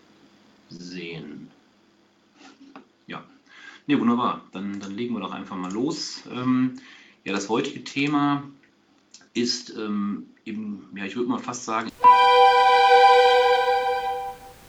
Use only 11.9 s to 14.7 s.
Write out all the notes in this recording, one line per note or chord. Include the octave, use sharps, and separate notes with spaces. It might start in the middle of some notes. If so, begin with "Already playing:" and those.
B4 G5 B5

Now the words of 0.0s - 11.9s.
sehen. Ja, ne, wunderbar. Dann, dann legen wir doch einfach mal los. Ähm, ja, das heutige Thema ist, ähm, im, ja, ich würde mal fast sagen,